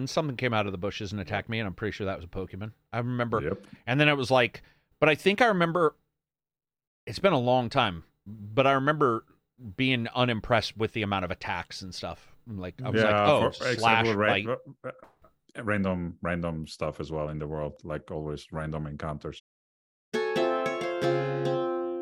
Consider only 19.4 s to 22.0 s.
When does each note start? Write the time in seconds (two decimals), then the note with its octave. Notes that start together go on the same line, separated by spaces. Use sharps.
20.14 F#4 A4 C#5 G#5
20.36 C4 F4 E5
20.66 C#5
20.81 C5 F5
21.02 C#3 C4 F4
21.45 C4